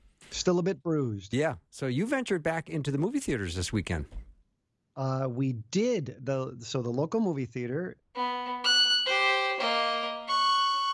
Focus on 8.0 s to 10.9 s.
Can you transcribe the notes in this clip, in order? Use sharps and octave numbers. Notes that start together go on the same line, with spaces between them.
B3
F#6
G4 C5
A#3 D#5
C#6 F#6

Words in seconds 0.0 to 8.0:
Still a bit bruised. Yeah. So you ventured back into the movie theaters this weekend. Uh, we did the so the local movie theater.